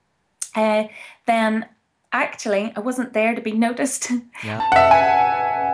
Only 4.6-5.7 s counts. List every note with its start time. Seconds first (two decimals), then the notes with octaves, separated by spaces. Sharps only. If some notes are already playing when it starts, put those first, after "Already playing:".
Already playing: A5
4.72 F#5
4.76 E5
4.91 G#5